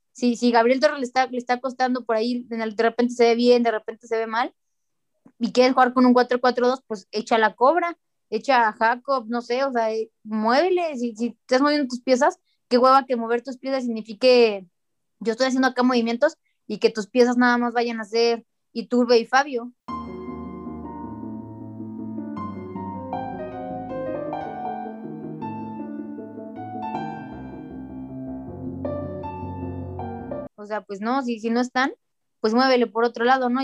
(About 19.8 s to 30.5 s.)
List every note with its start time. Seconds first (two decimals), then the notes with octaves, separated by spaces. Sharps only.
19.88 D#2 C6
20.07 F#3
20.28 D#2
20.45 F#3
20.66 D#2
20.84 D4 A#5
21.04 A2
21.23 A2
21.41 A2
21.60 A2
21.80 A2
21.99 A2
22.18 D4
22.37 G2 C6
22.55 F#3
22.75 G2 A#5
22.94 C4
23.13 A1 G5
23.32 F#3
23.39 D#5
23.51 C4 F#5
23.70 A1
23.89 D#3 C5
24.06 D#3 D#5
24.15 D5
24.27 D#3
24.33 G5
24.41 F#5
24.46 A3
24.65 A3 G5
24.85 A3
25.04 D#3
25.23 D#3
25.41 A2 A5
25.61 A2
25.79 D4
25.98 D4
26.18 A3
26.37 A3
26.56 A2 F#5
26.75 A3
26.82 A5
26.94 D#3 G5
27.14 C3
27.32 C2
27.52 D#3
27.70 C2
27.89 C2
28.09 C3
28.27 C2
28.47 F#1
28.66 F#1
28.85 D3 D5
29.05 F#3
29.23 F#2 A5
29.42 F#1
29.62 F#1
29.81 F#3
29.99 A#3 G5
30.19 C2
30.31 D5